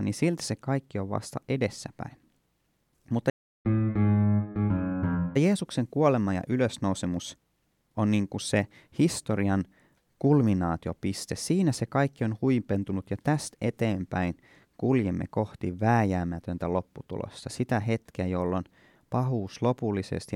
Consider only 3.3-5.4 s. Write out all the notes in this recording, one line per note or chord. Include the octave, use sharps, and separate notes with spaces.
A2
G#2
G#2
F#2
F2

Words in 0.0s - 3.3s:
niin silti se kaikki on vasta edessäpäin. Mutta